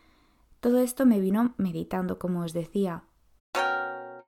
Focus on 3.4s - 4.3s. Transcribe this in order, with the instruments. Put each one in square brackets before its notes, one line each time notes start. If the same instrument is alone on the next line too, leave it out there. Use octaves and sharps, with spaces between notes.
[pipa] B2 C#4 A#4 G5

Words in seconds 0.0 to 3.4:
Todo esto me vino meditando, como os decía.